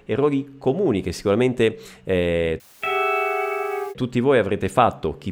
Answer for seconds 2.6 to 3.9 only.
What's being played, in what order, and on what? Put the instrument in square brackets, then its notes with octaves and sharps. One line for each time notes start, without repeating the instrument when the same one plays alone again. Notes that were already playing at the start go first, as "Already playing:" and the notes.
[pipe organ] G4 G#4 [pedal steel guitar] E5 [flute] F#5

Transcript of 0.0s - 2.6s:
errori comuni che sicuramente eh,